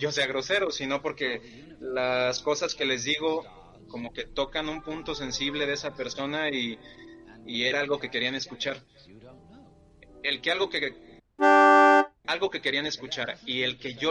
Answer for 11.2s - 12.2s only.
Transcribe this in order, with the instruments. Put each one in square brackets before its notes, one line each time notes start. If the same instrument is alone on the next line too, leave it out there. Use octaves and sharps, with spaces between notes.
[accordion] D4 G4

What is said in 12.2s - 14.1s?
algo que querían escuchar y el que yo